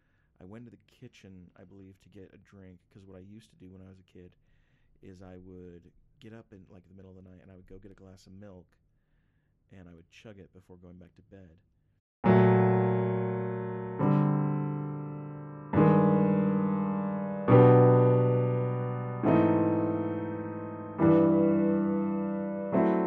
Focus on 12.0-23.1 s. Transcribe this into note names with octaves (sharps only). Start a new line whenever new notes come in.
A#2 F#3 A3
D3 G3 C4
G2 D#3 G#3
B2 F#3 B3 D4 G4
G#2 E3 A3 C4 D#4
G2 E3 G3
F#3 A3 C4 E4